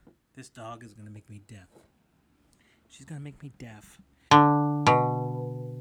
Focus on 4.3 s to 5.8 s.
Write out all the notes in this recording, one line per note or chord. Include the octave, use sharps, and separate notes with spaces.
D3
B2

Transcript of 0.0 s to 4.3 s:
this dog is gonna make me deaf. She's gonna make me deaf